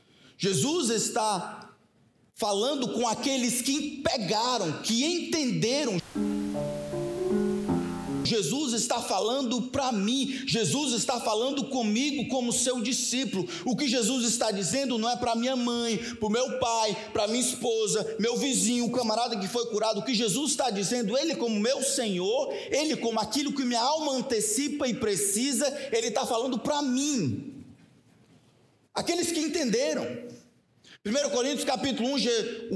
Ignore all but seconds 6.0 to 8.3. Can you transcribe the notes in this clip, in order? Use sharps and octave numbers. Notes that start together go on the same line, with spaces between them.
G#3 D4
D3
D3 F4
F#4
G#3
F2
C#3